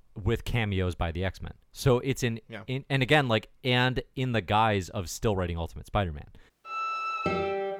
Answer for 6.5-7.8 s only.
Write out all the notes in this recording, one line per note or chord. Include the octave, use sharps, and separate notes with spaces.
E6
G3 G4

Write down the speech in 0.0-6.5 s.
With cameos by the X Men, so it's in, Yeah. in, and again, like, and in the guise of still writing Ultimate Spider-Man.